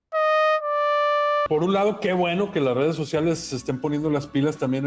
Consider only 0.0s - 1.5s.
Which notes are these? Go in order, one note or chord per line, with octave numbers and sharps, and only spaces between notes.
D#5
D5